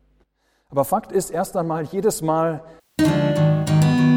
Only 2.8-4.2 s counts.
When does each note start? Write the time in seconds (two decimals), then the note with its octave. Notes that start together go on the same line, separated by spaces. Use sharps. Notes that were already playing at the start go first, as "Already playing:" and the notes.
2.99 D#4
3.04 D2 D3 F3 G#3 D4
3.35 G#2 D#3 F#3
3.67 G#2 D#3 F#3 D#4
3.82 B3
3.98 D#3 F#3